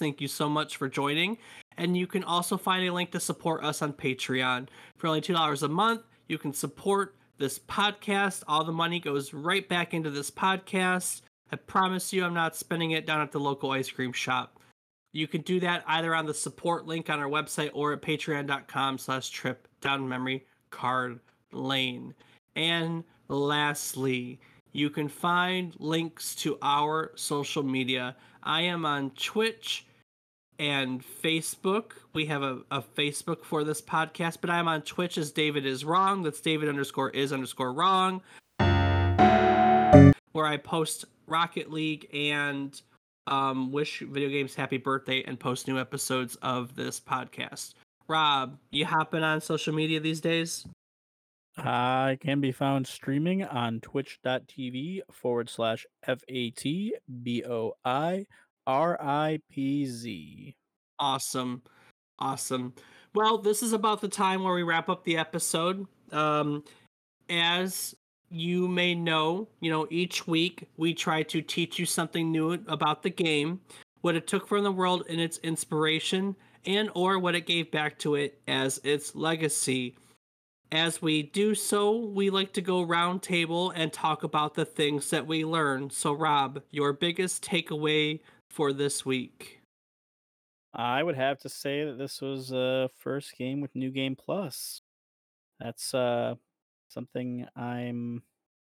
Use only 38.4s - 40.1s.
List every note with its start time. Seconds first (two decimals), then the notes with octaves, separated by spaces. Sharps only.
38.59 C#2 F#2
39.19 D2 A2 G#3 F#5
39.93 F#2 C#3 D5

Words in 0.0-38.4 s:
Thank you so much for joining. And you can also find a link to support us on Patreon. For only $2 a month, you can support this podcast. All the money goes right back into this podcast. I promise you, I'm not spending it down at the local ice cream shop. You can do that either on the support link on our website or at patreon.com slash trip down memory card lane. And lastly, you can find links to our social media. I am on Twitch and Facebook. We have a, a Facebook for this podcast, but I'm on Twitch as David is wrong. That's David underscore is underscore wrong,